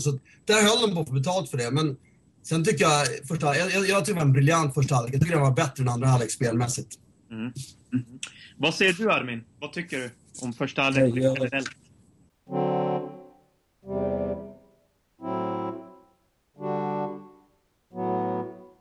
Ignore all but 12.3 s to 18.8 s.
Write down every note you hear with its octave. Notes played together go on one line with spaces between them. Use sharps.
D3 F#3 C4
E2 C3 G3
A2 F#3 C4 E4
D3 G3 D4 F#4
A2 F#3 B3